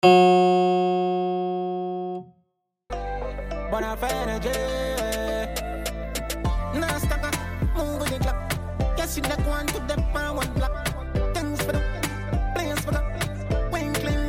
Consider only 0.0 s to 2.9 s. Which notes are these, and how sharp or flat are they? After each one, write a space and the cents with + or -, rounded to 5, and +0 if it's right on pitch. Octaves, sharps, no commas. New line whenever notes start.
F#3 -35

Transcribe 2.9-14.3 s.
but eh, I energy. Nah, stuck up, move with the clock. Yes, you like one to the power one block. Thanks for the players for the wing clean.